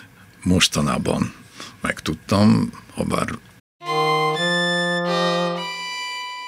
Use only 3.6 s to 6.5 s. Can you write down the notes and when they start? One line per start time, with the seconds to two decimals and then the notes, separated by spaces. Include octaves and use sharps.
3.83 D#3 F4 C6
4.37 F3 A6
5.06 G4 D#5
5.58 B5 D7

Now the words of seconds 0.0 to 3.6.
mostanában megtudtam, ha bár